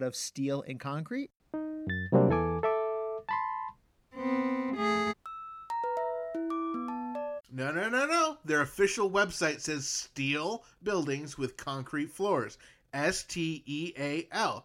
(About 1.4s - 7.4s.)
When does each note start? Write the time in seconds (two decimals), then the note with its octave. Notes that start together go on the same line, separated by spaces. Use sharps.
1.54 D#4
1.87 F#2 A6
2.12 C3 F#3 G3 A#3 C4 D4
2.28 E2 E3 A4 G#5 D6
2.63 A4 E5 D6
3.29 A5 B5 C6
4.15 B3 C4
4.75 A3 G#4
5.26 E6
5.70 A#5
5.84 B4
5.97 E5
6.35 E4
6.50 D6
6.74 B3
6.88 A5
7.15 D5